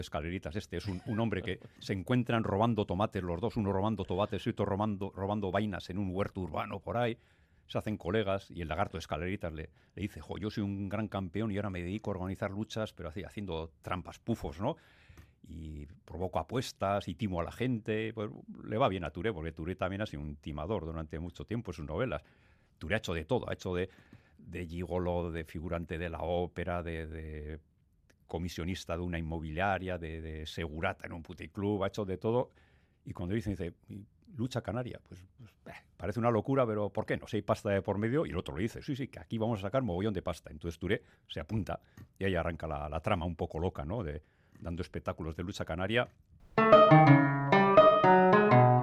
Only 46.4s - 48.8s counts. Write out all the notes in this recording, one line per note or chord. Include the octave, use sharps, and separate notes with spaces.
A3
D#5
D#3
C#3
G3
D#5
F#3
G#3
B2